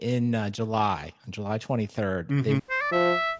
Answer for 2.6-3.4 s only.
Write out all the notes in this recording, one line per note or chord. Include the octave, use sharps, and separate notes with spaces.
C5
D5
F3 E5